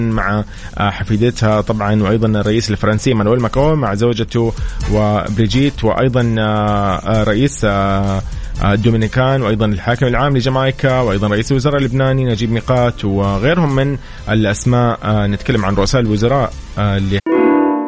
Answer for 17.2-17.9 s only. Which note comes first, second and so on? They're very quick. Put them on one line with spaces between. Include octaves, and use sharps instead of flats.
E4 B4 F#4 D4 A#3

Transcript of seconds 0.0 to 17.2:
مع آه، حفيدتها طبعا وأيضا الرئيس الفرنسي إيمانويل ماكرون مع زوجته بريجيت وأيضا آه، آه، رئيس الدومينيكان وأيضا الحاكم العام لجامايكا وأيضا رئيس الوزراء اللبناني نجيب ميقاتي وغيرهم من الأسماء. نتكلم عن رؤساء الوزراء اللي